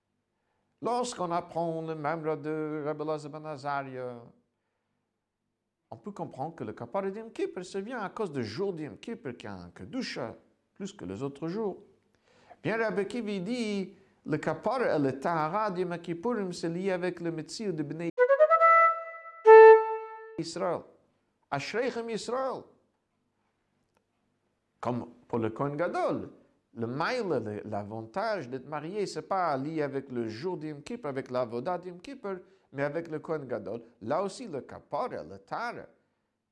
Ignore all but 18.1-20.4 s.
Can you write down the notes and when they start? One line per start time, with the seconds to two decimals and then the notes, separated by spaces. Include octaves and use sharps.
18.18 B4
18.29 C#5
18.39 D#5
18.49 E5
18.60 E5
19.45 A4